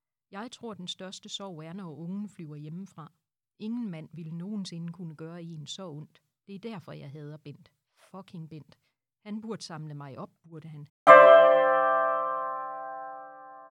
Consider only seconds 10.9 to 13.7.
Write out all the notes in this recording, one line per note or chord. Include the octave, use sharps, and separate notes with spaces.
C5 D5 E5 G5